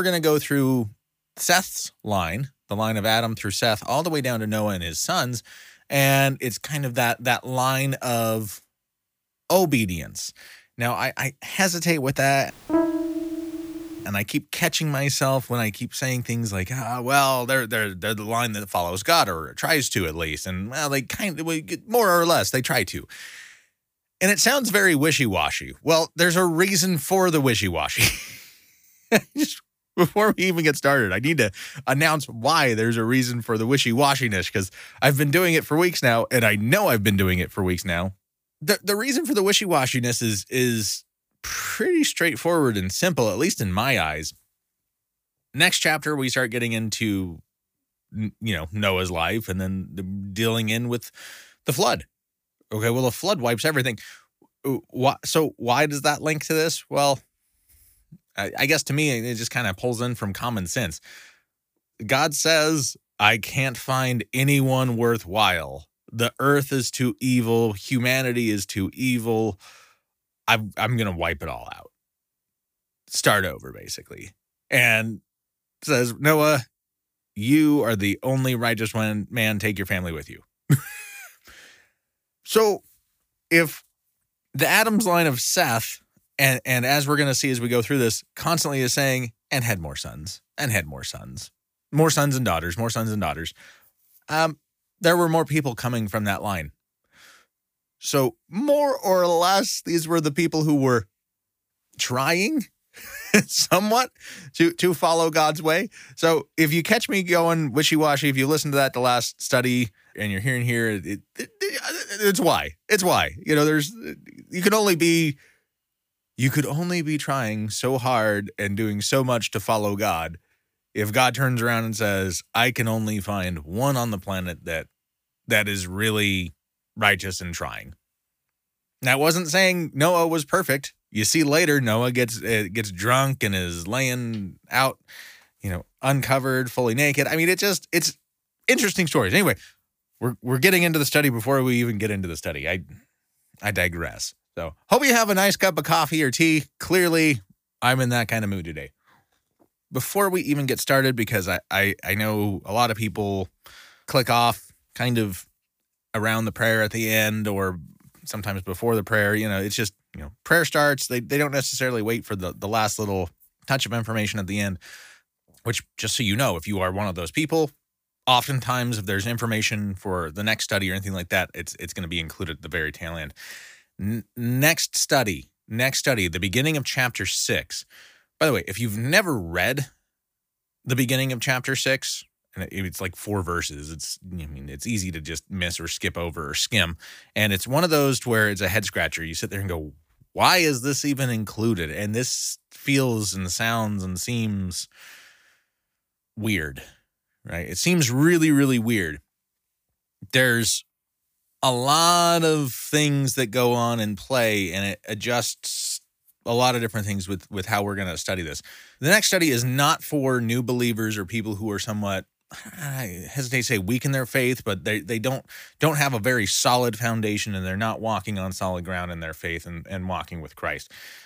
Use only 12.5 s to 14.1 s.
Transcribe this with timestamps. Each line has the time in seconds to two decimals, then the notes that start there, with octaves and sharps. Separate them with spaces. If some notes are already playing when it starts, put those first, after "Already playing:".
12.70 D#4 E4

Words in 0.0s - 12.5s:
going to go through Seth's line, the line of Adam through Seth, all the way down to Noah and his sons. And it's kind of that that line of obedience. Now, I, I hesitate with that,